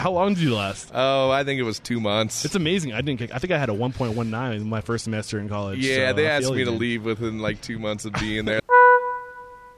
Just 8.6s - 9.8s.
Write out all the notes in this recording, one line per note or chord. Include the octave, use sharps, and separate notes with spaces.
B4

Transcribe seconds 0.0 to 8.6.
How long did you last? oh, I think it was two months. It's amazing. I didn't. I think I had a 1.19 in my first semester in college. yeah, so they asked me to leave within like two months of being there.